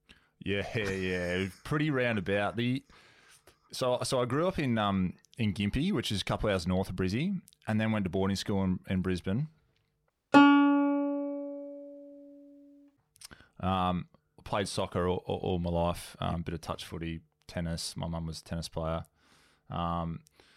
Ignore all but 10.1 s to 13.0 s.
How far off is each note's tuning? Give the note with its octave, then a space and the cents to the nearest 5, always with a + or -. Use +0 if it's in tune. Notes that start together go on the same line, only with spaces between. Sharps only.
C#4 +45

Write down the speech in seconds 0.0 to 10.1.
Yeah, yeah, pretty roundabout. The So, so I grew up in um, in Gympie, which is a couple of hours north of Brizzy, and then went to boarding school in, in Brisbane.